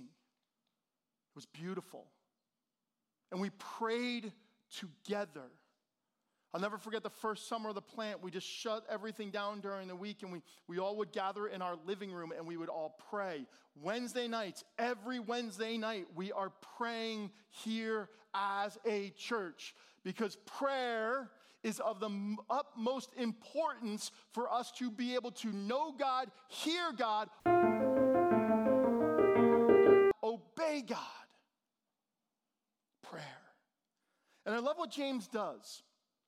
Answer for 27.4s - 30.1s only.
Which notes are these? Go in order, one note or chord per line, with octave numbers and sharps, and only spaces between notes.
F4
A3
C4
C4
F4
A3
A3
C4
A#3
D#4
G4
A#3
A#3
G4
G4